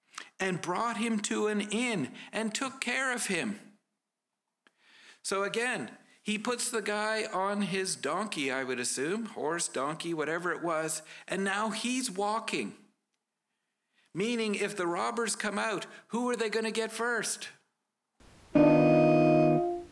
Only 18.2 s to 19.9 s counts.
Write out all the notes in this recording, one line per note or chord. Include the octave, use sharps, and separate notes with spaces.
D#3 B3 D4 D#4 F4 D#5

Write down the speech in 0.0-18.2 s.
and brought him to an inn and took care of him. So again, he puts the guy on his donkey, I would assume, horse, donkey, whatever it was, and now he's walking. Meaning, if the robbers come out, who are they going to get first?